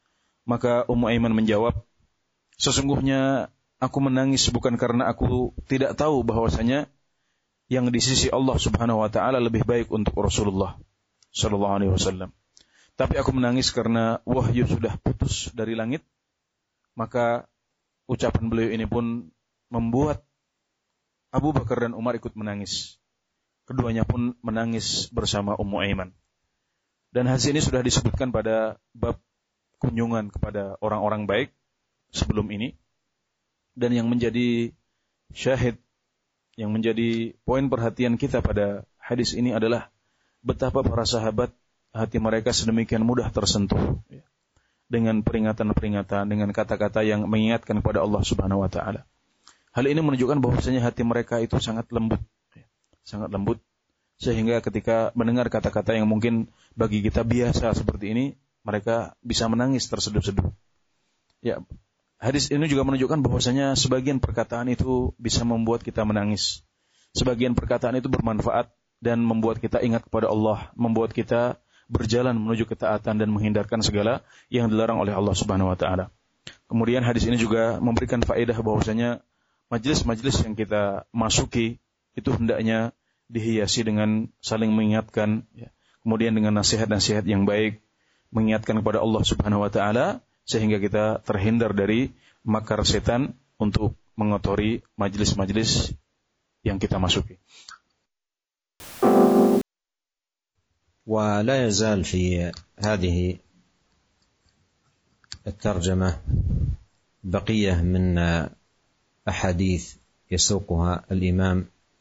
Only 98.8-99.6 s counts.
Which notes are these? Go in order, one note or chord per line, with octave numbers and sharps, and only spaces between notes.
G3 A3 B3 C4 F4 G4